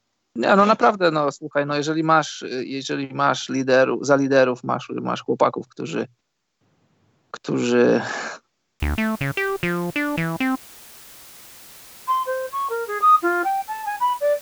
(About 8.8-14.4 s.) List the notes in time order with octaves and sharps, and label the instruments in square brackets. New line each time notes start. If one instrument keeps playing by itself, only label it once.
[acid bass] D2
A3
C#3
G4
F3
D4
E3
C4
[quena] C6
C5
C#6
A#4
G#4
D#6
F4
G5
A5
G#5
B5
D5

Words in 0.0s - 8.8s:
Nie, no naprawdę, no słuchaj, no jeżeli masz, jeżeli masz liderów, za liderów masz, masz chłopaków, którzy, którzy,